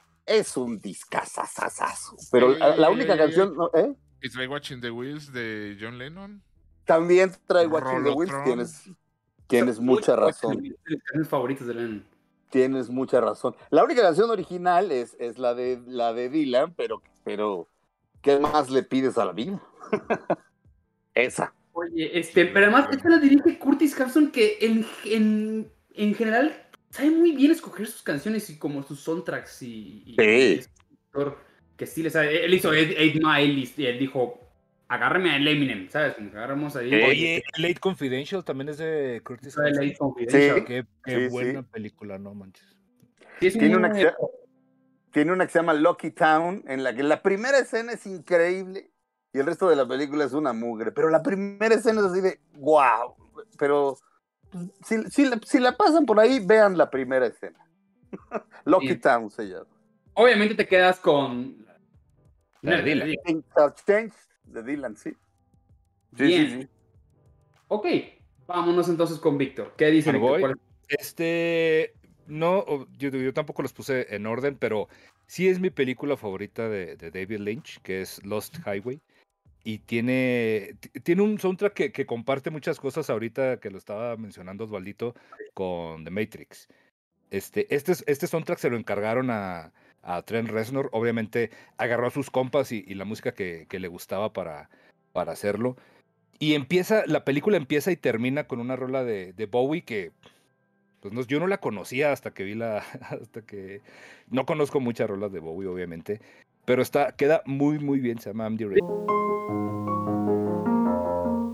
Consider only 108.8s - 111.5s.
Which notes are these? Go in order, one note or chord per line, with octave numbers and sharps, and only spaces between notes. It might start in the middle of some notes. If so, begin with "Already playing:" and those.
Already playing: F3
G#3
G#3 C6
G#3
G#2
G#2
F3 C#6
G#2
G#3
F3
A#3
F2
F2
A#3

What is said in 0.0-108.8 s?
Es un discazazazazo. Pero la, la única Eh, canción, ¿no? ¿eh? It's like Watching the Wheels de John Lennon. También trae Watching the Wheels. Tienes, tienes mucha razón. Mis canciones favoritas de Lennon. Tienes mucha razón. La única canción original es, es la, de, la de Dylan, pero, pero ¿qué más le pides a la vida? Esa. Oye, este, pero además esta la dirige Curtis Hanson, que en, en, en general sabe muy bien escoger sus canciones y como sus soundtracks y, y- Sí. y es un actor que sí le sabe. Él hizo Eight Mile y él dijo, agárrame a Eminem, ¿sabes? Como que agarramos ahí. Oye, Late Confidential también es de Curtis. Eight Confidential. Sí. Qué, qué Sí, buena sí. película, no manches. Sí, es Tiene una, que, se- tiene una que se llama Lucky Town, en la que la primera escena es increíble y el resto de la película es una mugre. Pero la primera escena es así de wow. Pero si, si la, si la pasan por ahí, vean la primera escena. Lucky. Town se llama. Obviamente te quedas con... La de De Dylan, sí. Sí, Bien. sí, sí. Ok, vámonos entonces con Víctor. ¿Qué dice Víctor? voy. ¿Cuál- Este, no, yo, yo tampoco los puse en orden, pero sí es mi película favorita de, de David Lynch, que es Lost Highway. Y tiene, tiene un soundtrack que, que comparte muchas cosas ahorita que lo estaba mencionando Osvaldito con The Matrix. Este, este, este soundtrack se lo encargaron a, a Trent Reznor. Obviamente agarró a sus compas y, y la música que, que, le gustaba para, para hacerlo. Y empieza, la película empieza y termina con una rola de, de Bowie que pues no, yo no la conocía hasta que vi la, hasta que no conozco muchas rolas de Bowie, obviamente, pero está, queda muy, muy bien, se llama I'm the Range.